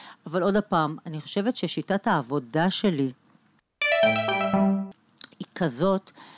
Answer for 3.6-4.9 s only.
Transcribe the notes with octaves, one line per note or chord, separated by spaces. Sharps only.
D5
E5
A2 G5
E5
G3 G5
E5
G3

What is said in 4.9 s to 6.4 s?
היא כזאת